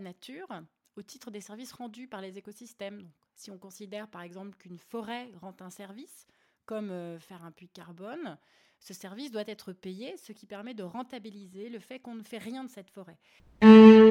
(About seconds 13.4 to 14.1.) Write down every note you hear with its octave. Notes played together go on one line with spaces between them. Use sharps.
A3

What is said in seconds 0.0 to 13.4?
nature au titre des services rendus par les écosystèmes. si on considère par exemple qu'une forêt rend un service, comme faire un puits carbone, ce service doit être payé, ce qui permet de rentabiliser le fait qu'on ne fait rien de cette forêt.